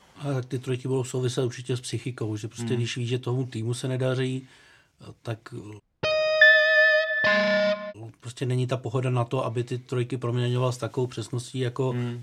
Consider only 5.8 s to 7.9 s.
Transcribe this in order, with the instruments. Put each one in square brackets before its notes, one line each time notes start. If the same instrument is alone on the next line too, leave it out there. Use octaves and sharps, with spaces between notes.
[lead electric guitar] D#5
[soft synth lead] A6
[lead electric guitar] D#5 C6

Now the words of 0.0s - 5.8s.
A tak ty trojky budou souviset určitě s psychikou, že prostě hmm. když víš, že tomu týmu se nedaří, tak